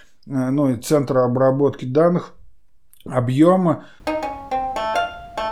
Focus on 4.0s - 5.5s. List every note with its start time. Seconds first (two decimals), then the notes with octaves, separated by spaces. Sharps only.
4.07 D#4
4.23 C#4
4.51 C4
4.76 A3
4.95 F5
5.37 A3